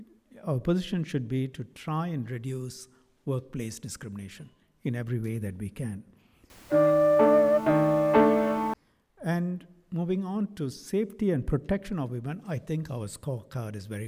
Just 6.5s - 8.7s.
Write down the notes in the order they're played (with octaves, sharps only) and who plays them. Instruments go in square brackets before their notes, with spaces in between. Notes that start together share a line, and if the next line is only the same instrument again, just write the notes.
[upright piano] D#3 [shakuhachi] D5
[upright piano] A3 D4 A4
[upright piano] D#3 [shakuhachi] D5 E5
[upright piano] A3 D4 A4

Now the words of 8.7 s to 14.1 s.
And moving on to safety and protection of women, I think our scorecard is very